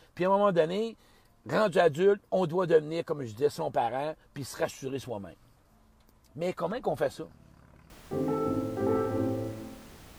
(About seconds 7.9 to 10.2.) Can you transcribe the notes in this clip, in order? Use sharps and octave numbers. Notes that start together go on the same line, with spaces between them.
D#3 A3 C4 G4
A4
A2 A3 C4
A2 G3 C4 G4
A4
G4
A2 A3 C4